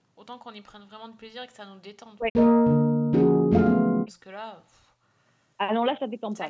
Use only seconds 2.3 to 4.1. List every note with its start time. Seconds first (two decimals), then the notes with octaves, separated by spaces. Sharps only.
2.35 A#3 A#4 D#5
2.66 D3
3.13 F3 C#4 D#4 F#4 G#4
3.51 F#3 A3 F4 F5
3.66 B3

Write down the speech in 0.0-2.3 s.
autant qu'on y prenne vraiment de plaisir et que ça nous détende Ouais.